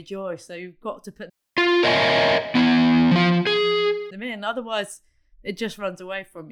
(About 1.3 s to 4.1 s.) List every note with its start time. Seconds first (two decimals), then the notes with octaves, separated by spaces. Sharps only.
1.58 F4
1.83 A#4 C#5 D#5 E5 G5 G#5
2.55 B3 E4
3.11 F3 F4
3.47 G#4